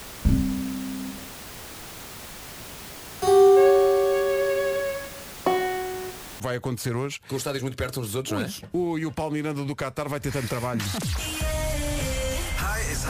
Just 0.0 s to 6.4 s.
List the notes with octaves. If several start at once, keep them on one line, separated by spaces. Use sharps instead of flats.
G3 C4
F#4 G4
C#5
F#4